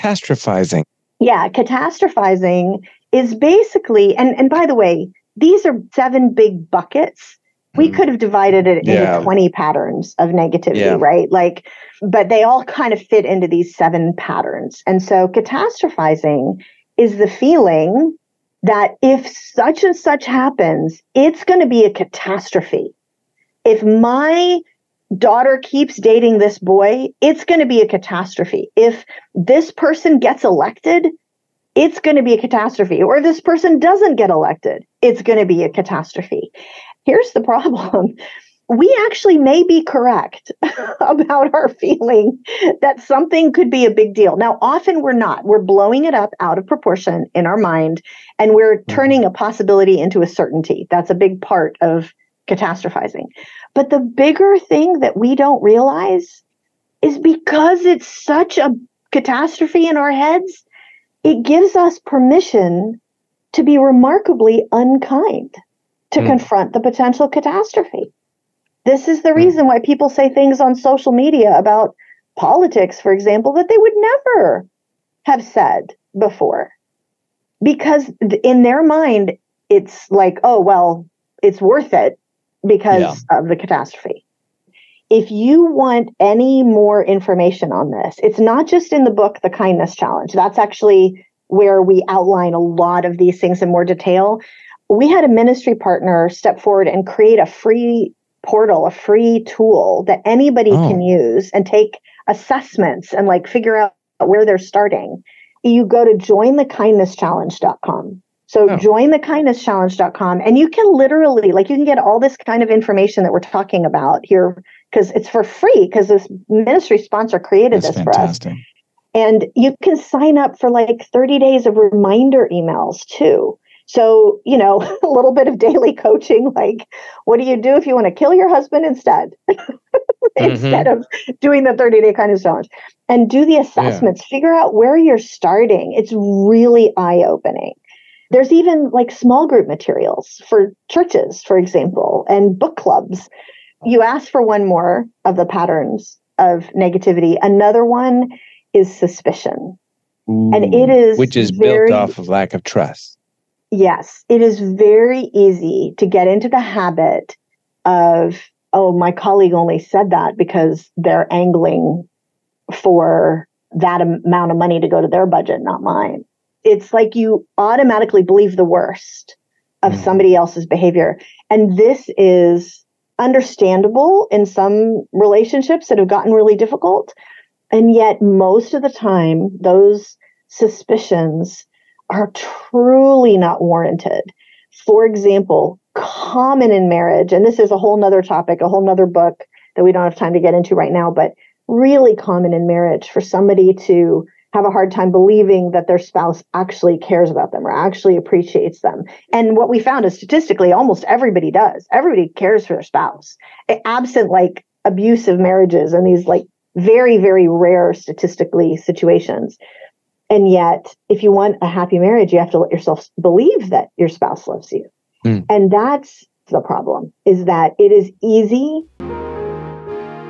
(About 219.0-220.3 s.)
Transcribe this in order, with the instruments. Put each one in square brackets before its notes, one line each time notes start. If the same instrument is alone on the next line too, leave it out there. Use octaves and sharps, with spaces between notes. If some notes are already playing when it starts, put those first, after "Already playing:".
Already playing: [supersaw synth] D#2 D#3 G#3 C4 [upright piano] F4
[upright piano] A#4
G#4
[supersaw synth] D#3 A#3 F4 [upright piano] G#4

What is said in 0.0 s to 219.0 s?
Catastrophizing. Yeah, catastrophizing is basically, and, and by the way, these are seven big buckets. We Mhm. could have divided it Yeah. into 20 patterns of negativity, Yeah. right? Like, but they all kind of fit into these seven patterns. And so catastrophizing is the feeling that if such and such happens, it's going to be a catastrophe. If my daughter keeps dating this boy, it's going to be a catastrophe. If this person gets elected, it's going to be a catastrophe. Or if this person doesn't get elected, it's going to be a catastrophe. Here's the problem. We actually may be correct about our feeling that something could be a big deal. Now, often we're not. We're blowing it up out of proportion in our mind, and we're mm-hmm. turning a possibility into a certainty. That's a big part of catastrophizing. But the bigger thing that we don't realize is because it's such a catastrophe in our heads, it gives us permission to be remarkably unkind, to Hmm. confront the potential catastrophe. This is the reason why people say things on social media about politics, for example, that they would never have said before. Because in their mind, it's like, oh, well, it's worth it because of the catastrophe. If you want any more information on this, it's not just in the book, The Kindness Challenge. That's actually where we outline a lot of these things in more detail. We had a ministry partner step forward and create a free portal, a free tool that anybody Oh. can use and take assessments and like figure out where they're starting. You go to jointhekindnesschallenge.com. So Oh. jointhekindnesschallenge.com and you can literally like you can get all this kind of information that we're talking about here because it's for free because this ministry sponsor created That's this for us. fantastic. And you can sign up for like 30 days of reminder emails too. So, you know, a little bit of daily coaching like, what do you do if you want to kill your husband instead? Mm-hmm. instead of doing the 30 day kindness challenge and do the assessments, figure out where you're starting. It's really eye opening. There's even like small group materials for churches, for example, and book clubs. You ask for one more of the patterns of negativity. Another one is suspicion. And it is which is very, built off of lack of trust. Yes, it is very easy to get into the habit of, oh, my colleague only said that because they're angling for that amount of money to go to their budget, not mine. It's like you automatically believe the worst of Mhm. somebody else's behavior. And this is understandable in some relationships that have gotten really difficult. And yet, most of the time, those suspicions are truly not warranted. For example, common in marriage, and this is a whole nother topic, a whole nother book that we don't have time to get into right now, but really common in marriage for somebody to have a hard time believing that their spouse actually cares about them or actually appreciates them. And what we found is statistically, almost everybody does. Everybody cares for their spouse, absent like abusive marriages and these like very, very rare statistically situations. And yet, if you want a happy marriage, you have to let yourself believe that your spouse loves you. Mm. And that's the problem is that it is easy